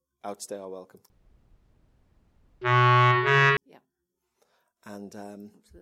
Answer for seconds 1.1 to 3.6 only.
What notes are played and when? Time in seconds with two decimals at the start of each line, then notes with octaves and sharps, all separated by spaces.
2.64 B2
3.24 C#3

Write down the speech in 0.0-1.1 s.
outstay our welcome.